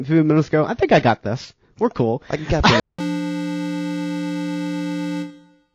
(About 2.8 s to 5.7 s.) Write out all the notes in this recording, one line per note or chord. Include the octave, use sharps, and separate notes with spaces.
F3 D4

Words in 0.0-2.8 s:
few minutes ago. I think I got this. We're cool." I can captain